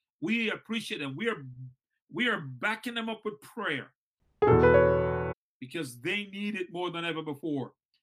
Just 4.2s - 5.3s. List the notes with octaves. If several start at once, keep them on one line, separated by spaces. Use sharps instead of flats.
G#4
E2 B2 A4
B4
C#5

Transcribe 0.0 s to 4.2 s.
We appreciate them. We are we are backing them up with prayer